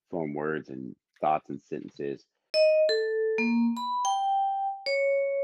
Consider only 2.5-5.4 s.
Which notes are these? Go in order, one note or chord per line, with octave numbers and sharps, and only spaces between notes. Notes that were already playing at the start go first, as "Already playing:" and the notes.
D#5
A4
A#3
B5
G5
C#5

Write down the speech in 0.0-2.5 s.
form words and thoughts and sentences